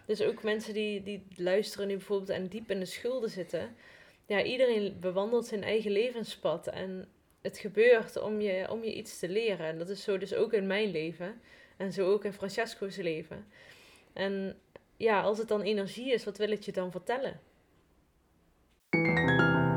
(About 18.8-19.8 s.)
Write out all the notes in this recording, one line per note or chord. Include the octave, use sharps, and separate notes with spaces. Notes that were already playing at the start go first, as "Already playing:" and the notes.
E3 C#7
E2 C7
A#6
C3 G#6
E3 F6
C3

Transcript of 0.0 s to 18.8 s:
Dus ook mensen die, die luisteren nu bijvoorbeeld en diep in de schulden zitten. Ja, iedereen bewandelt zijn eigen levenspad. En het gebeurt om je, om je iets te leren. En dat is zo dus ook in mijn leven. En zo ook in Francesco's leven. En ja, als het dan energie is, wat wil het je dan vertellen?